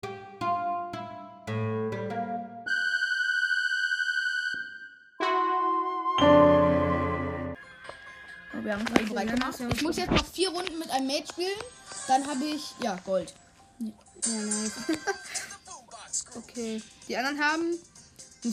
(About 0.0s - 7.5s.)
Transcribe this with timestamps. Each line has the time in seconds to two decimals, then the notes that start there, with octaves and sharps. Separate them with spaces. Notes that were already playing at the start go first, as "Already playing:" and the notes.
0.03 G4
0.41 F4
0.93 E4
1.47 A2
1.92 G3
2.10 A#3
2.67 F#6 G6
5.20 E4 F#4 C6
6.18 F2 C#3 D4 G7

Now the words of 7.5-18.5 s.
Wir haben alle bereit gemacht. Ich muss jetzt noch vier Runden mit einem Mate spielen. Dann habe ich, ja, Gold. Ja, nice. okay. Die anderen haben einen